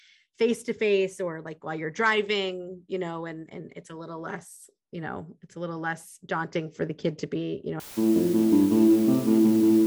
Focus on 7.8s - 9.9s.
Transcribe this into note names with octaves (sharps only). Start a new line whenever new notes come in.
A2
F2
A2
G2
A2
A2
C3
A2
A2
A2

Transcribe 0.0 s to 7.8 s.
face to face or like while you're driving you know and and it's a little less you know it's a little less daunting for the kid to be you know